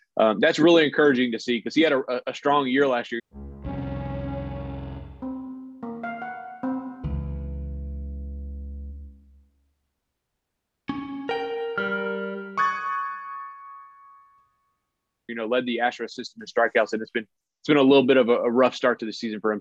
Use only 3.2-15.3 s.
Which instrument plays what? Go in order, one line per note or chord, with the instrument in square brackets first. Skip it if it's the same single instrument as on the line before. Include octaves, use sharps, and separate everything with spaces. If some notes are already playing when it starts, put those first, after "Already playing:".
[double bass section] C#2
[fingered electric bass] C2 F2 [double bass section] C#4
[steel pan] C4
A#3
F5
F#5
C4
[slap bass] C#2 E3
[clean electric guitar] C#4
A#4 G5
[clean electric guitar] G3 [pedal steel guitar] A#4 F6
[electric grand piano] C#6 D#6 F#6 G#6 A6